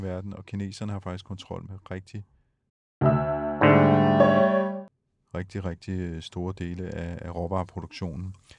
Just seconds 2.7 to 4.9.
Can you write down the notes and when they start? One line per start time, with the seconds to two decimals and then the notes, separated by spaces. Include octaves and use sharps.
3.01 D2 E5 E6
3.61 G#2 D3 G3 A3
4.20 C#5